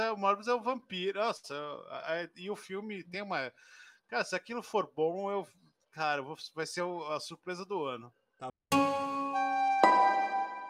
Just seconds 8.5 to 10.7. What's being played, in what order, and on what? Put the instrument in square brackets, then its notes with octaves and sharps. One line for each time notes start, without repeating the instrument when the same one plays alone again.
[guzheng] C#4
[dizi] G5
[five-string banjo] B5